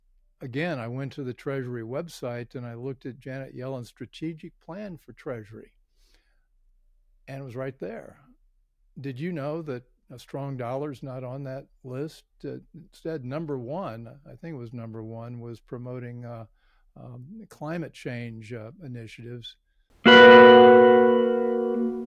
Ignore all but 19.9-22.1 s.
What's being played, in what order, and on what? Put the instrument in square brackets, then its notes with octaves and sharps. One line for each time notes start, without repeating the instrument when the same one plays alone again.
[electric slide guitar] A#3 F#4 B4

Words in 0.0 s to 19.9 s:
again, I went to the Treasury website and I looked at Janet Yellen's strategic plan for Treasury, and it was right there. Did you know that a strong dollar is not on that list? Uh, instead, number one, I think it was number one, was promoting uh, um, climate change uh, initiatives